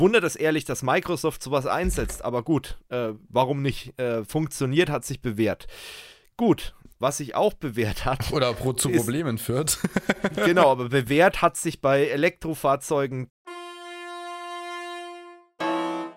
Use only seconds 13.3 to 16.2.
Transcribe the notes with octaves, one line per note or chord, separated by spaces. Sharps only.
F4
F3 G#3 B3 C4 E4 C#5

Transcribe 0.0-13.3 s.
wundere das ehrlich, dass Microsoft sowas einsetzt, aber gut, äh, warum nicht? Äh, funktioniert, hat sich bewährt. Gut, was sich auch bewährt hat. Oder pro zu ist, Problemen führt. genau, aber bewährt hat sich bei Elektrofahrzeugen